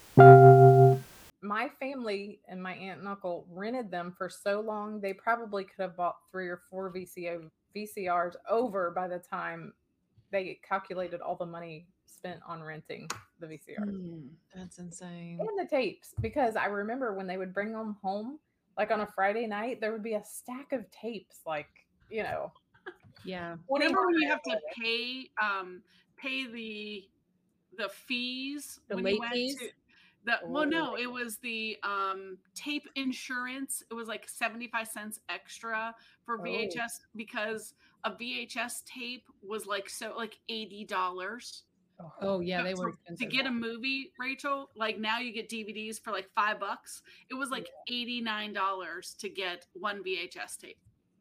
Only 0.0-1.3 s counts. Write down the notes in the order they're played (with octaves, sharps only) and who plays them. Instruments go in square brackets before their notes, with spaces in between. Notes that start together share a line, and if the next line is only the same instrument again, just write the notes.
[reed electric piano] C3 G4 F5